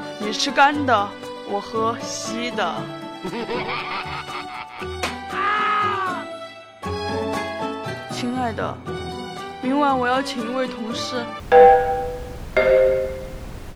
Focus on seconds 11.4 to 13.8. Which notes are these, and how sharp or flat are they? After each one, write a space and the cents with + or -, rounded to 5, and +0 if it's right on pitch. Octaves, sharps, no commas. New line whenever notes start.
B4 +0 D#5 +20 G5 +0
G4 +0 C5 +0 D#5 +0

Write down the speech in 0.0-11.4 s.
你吃干的，我喝稀的。亲爱的，明晚我要请一位同事